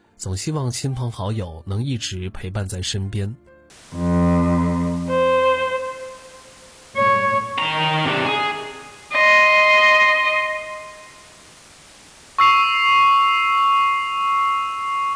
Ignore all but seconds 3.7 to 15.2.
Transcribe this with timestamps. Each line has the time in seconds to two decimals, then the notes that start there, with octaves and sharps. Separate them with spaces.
3.96 F2
5.10 C5
6.97 C#5
7.58 D#3 A#5
8.05 C3 D4
8.25 G#4
9.12 D#5 C6
12.38 C#6 E6 C7 F7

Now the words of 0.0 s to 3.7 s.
总希望亲朋好友能一直陪伴在身边，